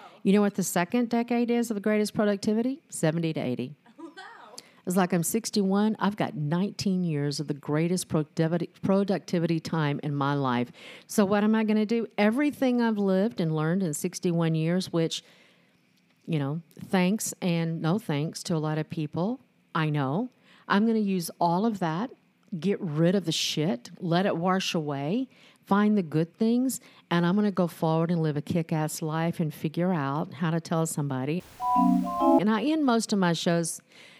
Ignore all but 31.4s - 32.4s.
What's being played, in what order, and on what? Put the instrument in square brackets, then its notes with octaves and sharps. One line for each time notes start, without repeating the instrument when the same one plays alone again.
[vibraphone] F#5 B5
F#3 B3 C#4 F5
D5 F5 C6
C4 C#4 E4 D5 E5 G#5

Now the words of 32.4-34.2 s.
And I end most of my shows